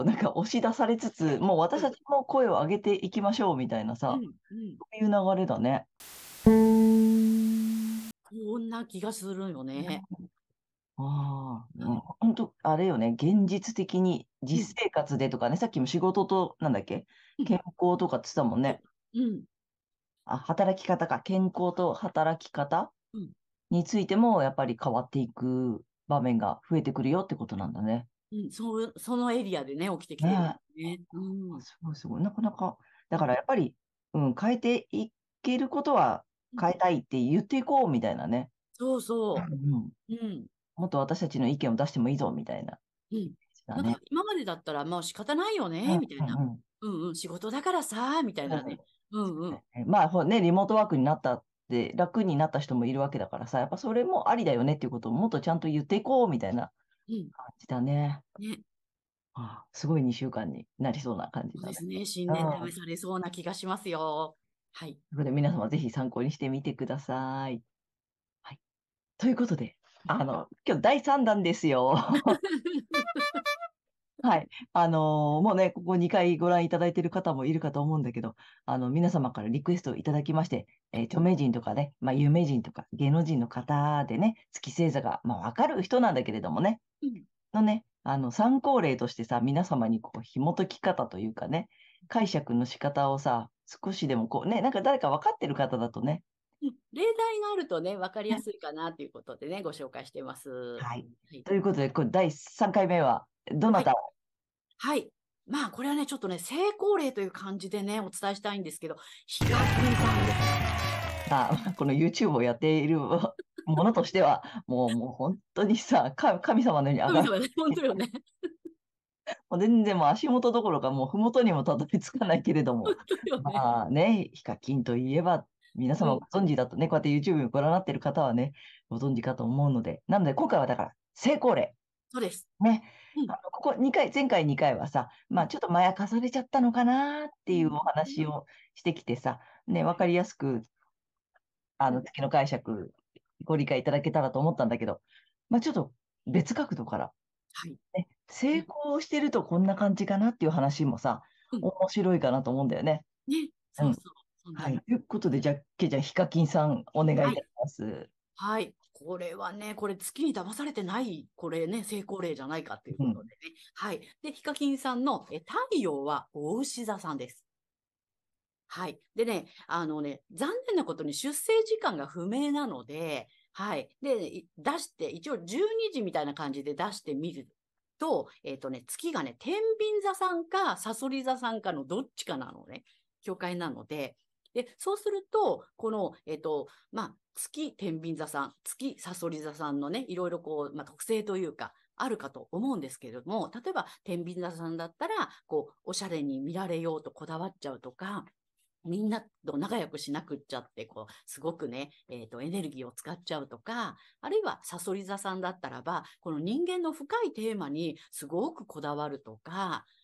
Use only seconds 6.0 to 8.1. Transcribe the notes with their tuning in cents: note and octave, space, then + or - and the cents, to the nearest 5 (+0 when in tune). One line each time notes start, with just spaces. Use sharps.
A3 +15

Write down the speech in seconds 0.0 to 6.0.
なんか押し出されつつ、もう私たちも声を上げていきましょうみたいなさ、うんうんそういう流れだね。